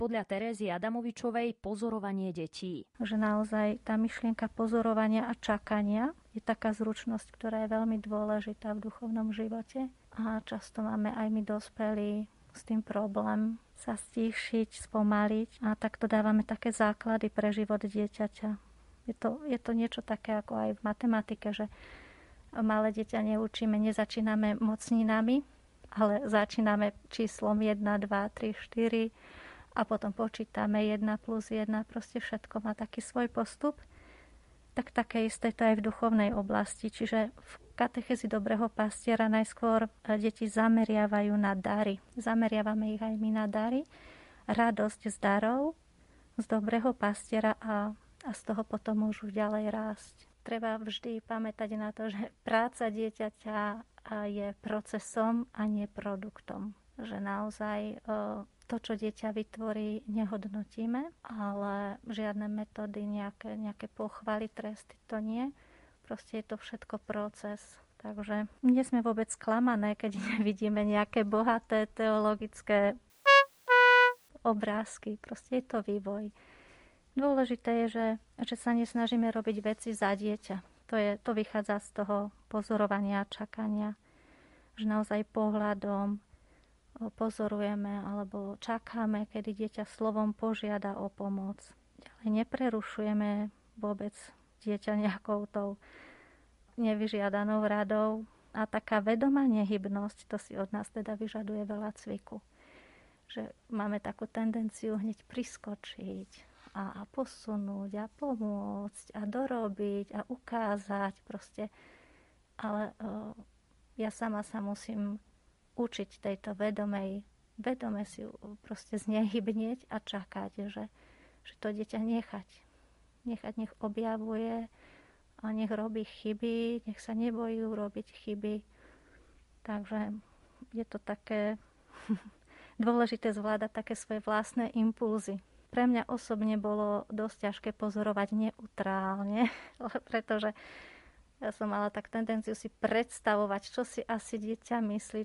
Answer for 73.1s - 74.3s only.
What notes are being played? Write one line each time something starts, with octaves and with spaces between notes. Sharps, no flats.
C#5
B4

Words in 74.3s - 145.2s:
obrázky. Proste je to vývoj. Dôležité je, že, že sa nesnažíme robiť veci za dieťa to, je, to vychádza z toho pozorovania a čakania, že naozaj pohľadom pozorujeme alebo čakáme, kedy dieťa slovom požiada o pomoc. Ďalej neprerušujeme vôbec dieťa nejakou tou nevyžiadanou radou. A taká vedomá nehybnosť, to si od nás teda vyžaduje veľa cviku. Že máme takú tendenciu hneď priskočiť, a, a posunúť a pomôcť a dorobiť a ukázať proste. Ale uh, ja sama sa musím učiť tejto vedomej, vedome si proste znehybnieť a čakať, že, že to dieťa nechať. Nechať, nech objavuje a nech robí chyby, nech sa nebojí robiť chyby. Takže je to také dôležité zvládať také svoje vlastné impulzy pre mňa osobne bolo dosť ťažké pozorovať neutrálne, pretože ja som mala tak tendenciu si predstavovať, čo si asi dieťa myslí,